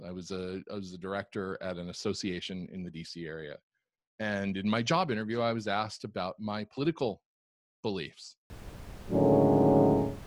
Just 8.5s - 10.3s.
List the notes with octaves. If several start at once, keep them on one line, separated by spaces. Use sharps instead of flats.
A2 D3 D#3 F#3 G#3 C#4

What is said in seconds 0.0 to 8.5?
I was a I was a director at an association in the DC area. And in my job interview, I was asked about my political beliefs